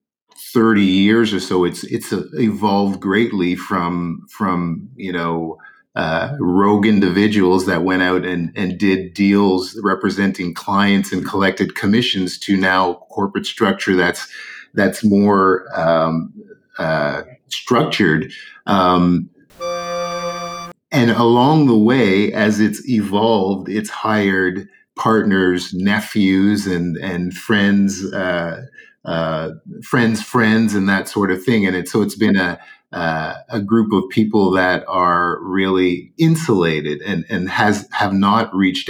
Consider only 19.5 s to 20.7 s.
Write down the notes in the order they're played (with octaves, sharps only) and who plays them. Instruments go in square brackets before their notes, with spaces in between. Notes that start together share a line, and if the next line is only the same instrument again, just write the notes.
[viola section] F3 [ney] C5 [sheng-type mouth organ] D6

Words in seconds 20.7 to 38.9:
and along the way, as it's evolved, it's hired partners, nephews, and and friends. Uh, uh, friends, friends, and that sort of thing. And it, so it's been a uh, a group of people that are really insulated and and has have not reached